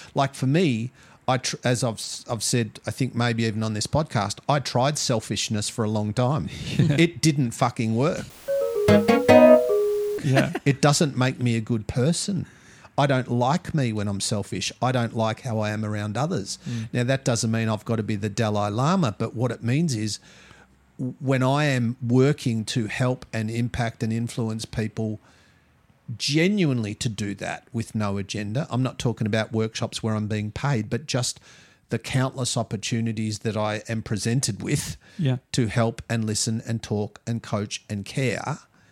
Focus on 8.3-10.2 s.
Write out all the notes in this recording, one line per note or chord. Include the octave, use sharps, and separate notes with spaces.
C#5
A#4
G#4
E3 G#3 A#4
A#3 C#4 B4
B3 D#4 C#5
E5
B4 D#5
G#4